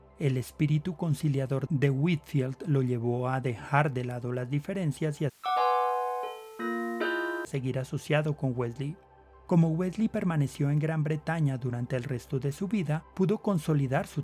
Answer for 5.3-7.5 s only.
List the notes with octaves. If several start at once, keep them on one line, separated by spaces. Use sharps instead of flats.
F#5 D6 E6
B4 D#5 F#5 G#5 C6
A4
A#3 F4 A#6
E4 F4 G#4 D#5 E6 G6